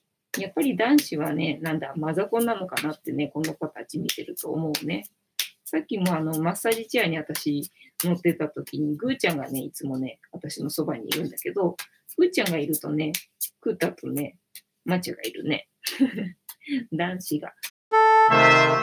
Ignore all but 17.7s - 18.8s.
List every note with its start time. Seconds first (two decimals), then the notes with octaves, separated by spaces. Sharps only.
17.92 A4
18.30 C3 D#3 A3 F4 C5 E5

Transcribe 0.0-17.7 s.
やっぱり男子はね、なんだ、マザコンなのかなってね、この子たち見てると思うね。さっきもあの、マッサージチェアに私乗ってた時に、ぐーちゃんがね、いつもね、私のそばにいるんだけど、ぐーちゃんがいるとね、クータとね、マチャがいるね。男子が